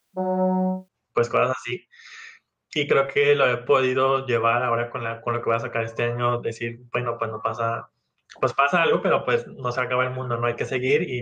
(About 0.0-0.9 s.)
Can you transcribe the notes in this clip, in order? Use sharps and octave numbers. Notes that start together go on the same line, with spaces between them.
F#3